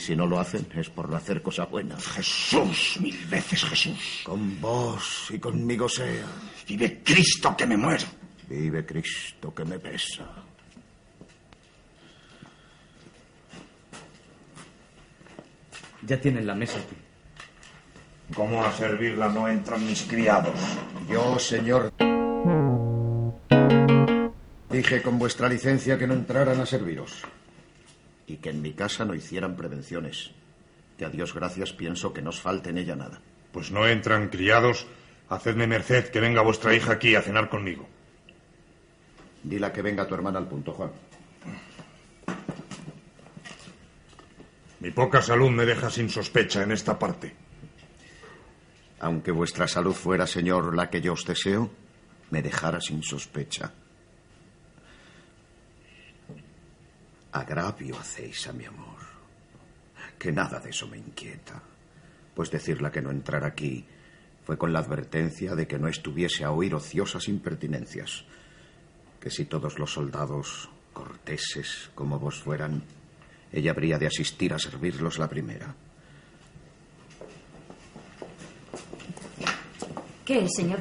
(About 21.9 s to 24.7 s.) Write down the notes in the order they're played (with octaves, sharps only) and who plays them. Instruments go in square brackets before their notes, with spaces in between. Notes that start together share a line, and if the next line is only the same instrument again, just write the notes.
[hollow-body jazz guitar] A#3 C#4
[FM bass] F3
D#3
C#3
B2
A#2
[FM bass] C#3 [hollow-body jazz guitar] B3 D#4
[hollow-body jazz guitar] A#3 C#4
A#3 C#4
A#3 C#4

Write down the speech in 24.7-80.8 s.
dije con vuestra licencia que no entraran a serviros. Y que en mi casa no hicieran prevenciones. Que a Dios gracias pienso que no os falte en ella nada. Pues no entran criados. Hacedme merced que venga vuestra hija aquí a cenar conmigo. Dila que venga tu hermana al punto, Juan. Mi poca salud me deja sin sospecha en esta parte. Aunque vuestra salud fuera, señor, la que yo os deseo, me dejara sin sospecha. Agravio hacéis a mi amor. Que nada de eso me inquieta. Pues decirla que no entrara aquí fue con la advertencia de que no estuviese a oír ociosas impertinencias. Que si todos los soldados corteses como vos fueran, ella habría de asistir a servirlos la primera. ¿Qué es, señor,